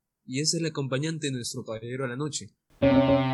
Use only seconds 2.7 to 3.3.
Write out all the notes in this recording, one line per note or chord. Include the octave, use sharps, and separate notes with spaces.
C3 C#4
C4
C#4
C#4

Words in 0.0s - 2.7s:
Y ese es el acompañante de nuestro Caballero a la Noche.